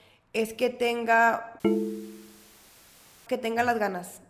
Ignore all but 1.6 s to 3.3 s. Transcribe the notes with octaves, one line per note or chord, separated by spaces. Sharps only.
G#3 E4 F4 A4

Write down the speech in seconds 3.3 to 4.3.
que tenga las ganas.